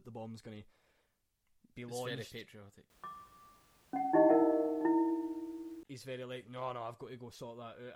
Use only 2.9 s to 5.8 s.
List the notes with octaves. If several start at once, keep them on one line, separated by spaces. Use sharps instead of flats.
D6
C#4 F#5
D#4 E4 G4 D#5
D#4 E4 A#4 D5 E5 F#5
D#4 E4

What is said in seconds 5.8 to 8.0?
he's very like, no, no, I've got to go sort that out.